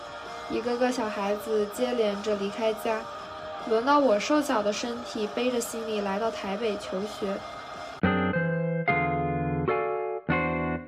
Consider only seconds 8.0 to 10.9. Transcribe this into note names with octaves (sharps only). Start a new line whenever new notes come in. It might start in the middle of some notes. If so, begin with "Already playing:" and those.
F#2 C4 D4 G#4
E3 C5
E2 D3 G3 F4 G#4 F5
F#4 A4 D5 F5 G#5
E2 D4 F#4 C5